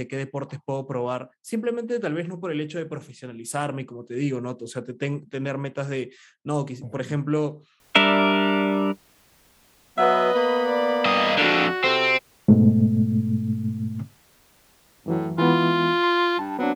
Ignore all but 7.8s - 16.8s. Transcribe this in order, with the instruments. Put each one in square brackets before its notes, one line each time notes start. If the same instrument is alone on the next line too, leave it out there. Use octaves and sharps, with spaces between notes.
[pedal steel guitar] G3 D4 A#4 E5
[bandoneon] F#3 B3 [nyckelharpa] B4 D#5 [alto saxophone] E5
[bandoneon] A#3 B5 [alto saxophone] B3
[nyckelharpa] D5
[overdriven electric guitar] G2 D#5
[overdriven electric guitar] F2 D3 [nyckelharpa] F#4
[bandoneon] C3 [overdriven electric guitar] C4 [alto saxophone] A4
[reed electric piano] G#2 B2 A3
[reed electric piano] F#2 E3 F#3 [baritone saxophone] A2
[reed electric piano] E3 G#3 B3 [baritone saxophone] F4
[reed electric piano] C6
[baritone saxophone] G2 [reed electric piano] A5
[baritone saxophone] F#3 [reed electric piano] B3 C4 D4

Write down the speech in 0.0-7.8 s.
de qué deportes puedo probar, simplemente tal vez no por el hecho de profesionalizarme, como te digo, ¿no? O sea, te ten, tener metas de, no, por ejemplo,